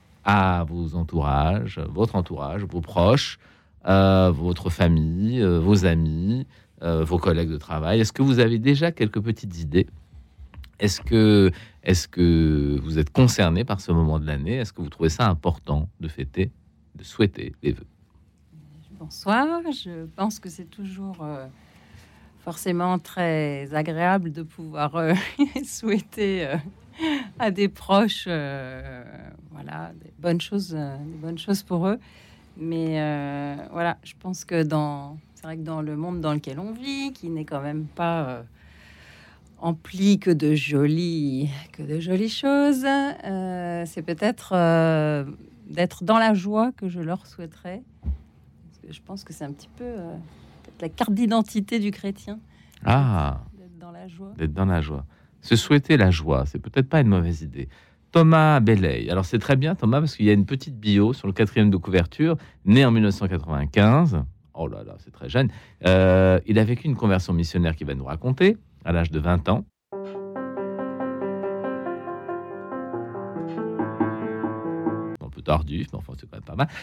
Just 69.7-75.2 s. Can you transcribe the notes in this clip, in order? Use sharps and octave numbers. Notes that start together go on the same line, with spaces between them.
G3
G3
C4
G3
C4
C4
G3
G3
C4
F4
F4
F4
G3
C4
A#2
G3
E3
A3
A2
A2
A3
A2
E3
A2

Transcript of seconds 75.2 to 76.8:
un peu tardif, mais enfin c'est quand même pas mal.